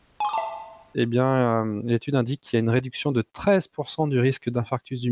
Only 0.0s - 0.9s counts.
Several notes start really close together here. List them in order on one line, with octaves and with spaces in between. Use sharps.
G#5 C6 D6 A5 E5